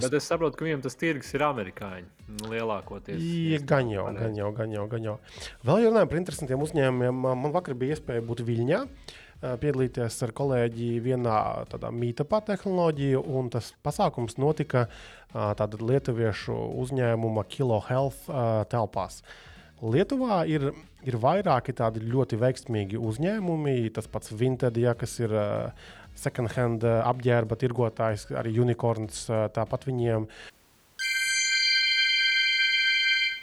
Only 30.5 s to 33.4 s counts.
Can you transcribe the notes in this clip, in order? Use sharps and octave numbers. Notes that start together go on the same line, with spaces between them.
G6 C7 D7